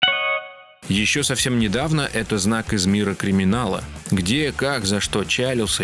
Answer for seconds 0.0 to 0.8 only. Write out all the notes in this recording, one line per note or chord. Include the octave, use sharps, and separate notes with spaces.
C#5 D#5 F#5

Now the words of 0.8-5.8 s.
Еще совсем недавно это знак из мира криминала. Где, как, за что чалился